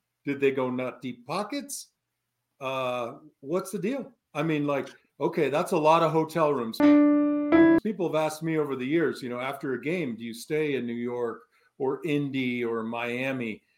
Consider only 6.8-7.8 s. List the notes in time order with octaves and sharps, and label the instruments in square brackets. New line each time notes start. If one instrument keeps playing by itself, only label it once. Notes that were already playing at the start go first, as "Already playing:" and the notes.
Already playing: [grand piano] D4
E4